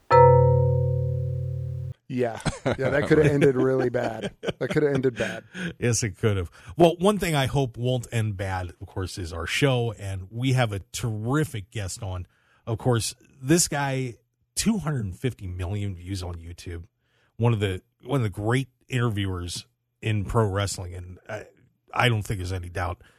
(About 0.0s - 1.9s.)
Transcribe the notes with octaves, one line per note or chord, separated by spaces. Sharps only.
F#2 C3 B4 A#5